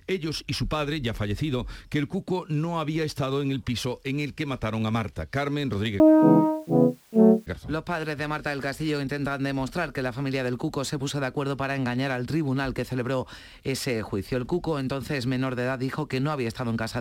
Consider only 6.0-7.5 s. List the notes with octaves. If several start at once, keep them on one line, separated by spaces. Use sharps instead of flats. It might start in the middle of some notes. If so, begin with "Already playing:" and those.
Already playing: D#4
C#3 E3 G#3 B3
C#3 E3 B3
F#3 A3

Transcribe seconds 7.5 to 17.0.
Garzón. Los padres de Marta del Castillo intentan demostrar que la familia del Cuco se puso de acuerdo para engañar al tribunal que celebró ese juicio. El Cuco, entonces menor de edad, dijo que no había estado en casa